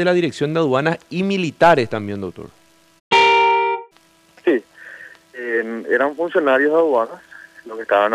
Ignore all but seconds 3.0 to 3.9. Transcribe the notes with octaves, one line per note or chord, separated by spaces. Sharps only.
G4 A#4